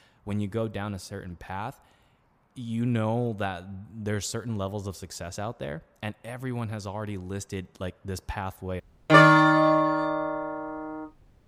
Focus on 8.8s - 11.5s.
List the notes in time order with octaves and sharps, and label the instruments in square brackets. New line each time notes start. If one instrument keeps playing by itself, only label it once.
[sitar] D#3 D5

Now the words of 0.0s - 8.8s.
when you go down a certain path, you know that there's certain levels of success out there and everyone has already listed like this pathway